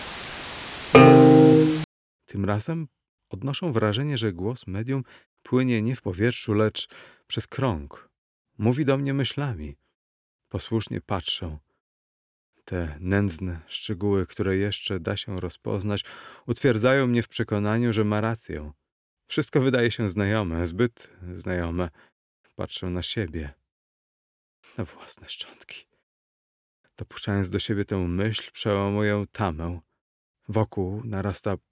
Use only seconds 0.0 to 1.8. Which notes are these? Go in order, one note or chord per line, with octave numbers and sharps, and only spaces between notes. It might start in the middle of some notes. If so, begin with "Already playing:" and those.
C3 D#3 C4 A4 A#4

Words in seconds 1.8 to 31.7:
Tym razem odnoszę wrażenie, że głos medium płynie nie w powietrzu, lecz przez krąg. Mówi do mnie myślami. Posłusznie patrzę. Te nędzne szczegóły, które jeszcze da się rozpoznać, utwierdzają mnie w przekonaniu, że ma rację. Wszystko wydaje się znajome, zbyt znajome. Patrzę na siebie, na własne szczątki. Dopuszczając do siebie tę myśl, przełamuję tamę. Wokół narasta